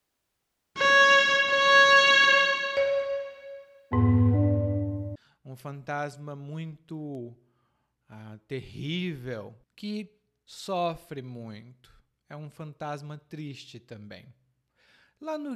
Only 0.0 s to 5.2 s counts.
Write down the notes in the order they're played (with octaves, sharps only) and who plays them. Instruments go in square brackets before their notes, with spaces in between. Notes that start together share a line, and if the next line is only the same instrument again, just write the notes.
[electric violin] C#5
C#5
[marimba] C#5
[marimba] F2 G#2 [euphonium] B3
[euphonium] D4